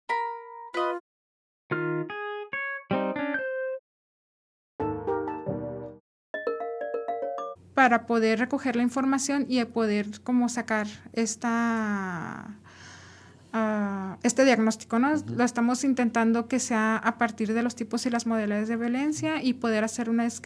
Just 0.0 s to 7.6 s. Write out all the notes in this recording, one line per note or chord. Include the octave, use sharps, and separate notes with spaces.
A#4 B5
F4 B4 D#5
D#3 F4 F6
G#4
C#5
G3 C4 D#4
C#4 D4
C5 G6
D#2 G#2 A4 A5
G4 A#4
A5
D#2 B2 G3
D#5
A#4
F5
D5
A#4
F5
C#5
D6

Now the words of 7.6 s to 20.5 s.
para poder recoger la información y poder como sacar esta este diagnóstico, ¿no? Lo estamos intentando que sea a partir de los tipos y las modalidades de violencia y poder hacer una